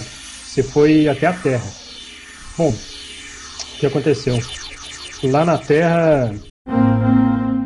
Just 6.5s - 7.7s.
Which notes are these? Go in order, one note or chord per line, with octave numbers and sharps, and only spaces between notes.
A1 A2 A#3 C4
A#3 C4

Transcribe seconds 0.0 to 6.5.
Você foi até a Terra. Bom, que aconteceu? Lá na Terra,